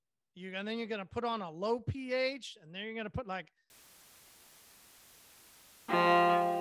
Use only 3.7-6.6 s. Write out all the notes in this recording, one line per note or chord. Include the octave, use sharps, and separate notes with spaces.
F3 G#3 F4 G4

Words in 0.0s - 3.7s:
you and then you're gonna put on a low pH, and then you're gonna put like